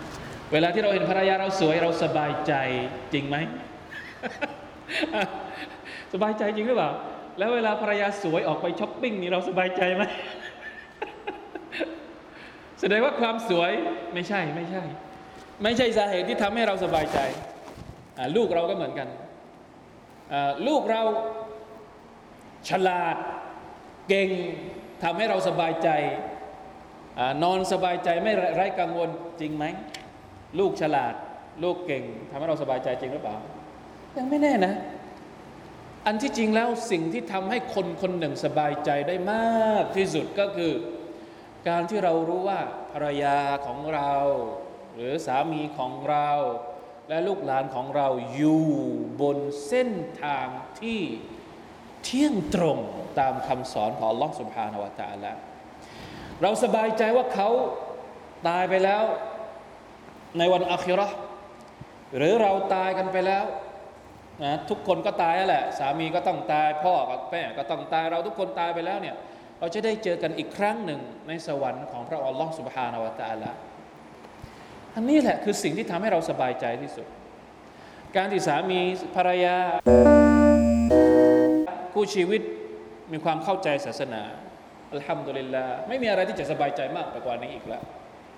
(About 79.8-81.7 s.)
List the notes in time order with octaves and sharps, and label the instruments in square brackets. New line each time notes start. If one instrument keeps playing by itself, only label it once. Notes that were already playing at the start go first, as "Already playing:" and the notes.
[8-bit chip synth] D#2 A#3 [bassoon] B2 [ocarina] D5
[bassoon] D4
[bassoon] B2 [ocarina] D#4 [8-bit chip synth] D#5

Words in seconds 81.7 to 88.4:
คู่ชีวิตมีความเข้าใจศาสนาอัลฮัมดุลิลลาไม่มีอะไรที่จะสบายใจมากไปกว่านี้อีกแล้ว